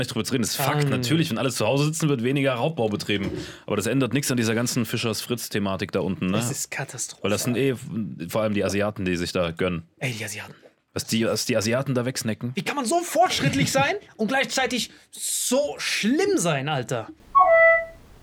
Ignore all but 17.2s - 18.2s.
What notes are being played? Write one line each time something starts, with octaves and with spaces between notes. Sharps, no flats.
C#6
F#5
E5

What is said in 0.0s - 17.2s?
nicht drüber zu reden. Das ist Fakt. Ähm. Natürlich, wenn alle zu Hause sitzen, wird weniger Raubbau betrieben. Aber das ändert nichts an dieser ganzen Fischers-Fritz-Thematik da unten. Ne? das ist Katastrophe. Weil das sind eh vor allem die Asiaten, die sich da gönnen. Ey, die Asiaten. Was die, was die Asiaten da wegsnacken. Wie kann man so fortschrittlich sein und gleichzeitig so schlimm sein, Alter?